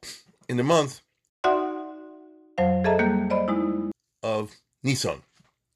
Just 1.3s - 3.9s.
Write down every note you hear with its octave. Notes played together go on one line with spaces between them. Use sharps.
D#4 F#4 D5 E5 F#5 C6
F2 F#3 C5 F5
G#4 A4 D#5 E5 A5 A#5
G3 A#3 F#6 G6
C5 D5 D#5 B5
G#3 D#4 E4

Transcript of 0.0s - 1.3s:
in the month